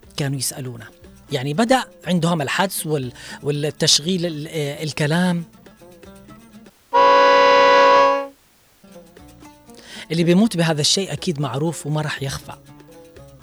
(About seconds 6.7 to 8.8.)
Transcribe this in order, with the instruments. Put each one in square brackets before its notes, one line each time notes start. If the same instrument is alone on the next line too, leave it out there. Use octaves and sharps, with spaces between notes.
[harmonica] C#4 B4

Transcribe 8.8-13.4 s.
اللي بيموت بهذا الشيء أكيد معروف وما راح يخفى.